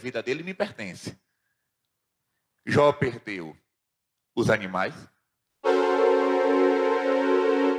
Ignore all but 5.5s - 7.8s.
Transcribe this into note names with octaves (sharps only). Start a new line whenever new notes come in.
C#4 F#4 A4 A#4 C5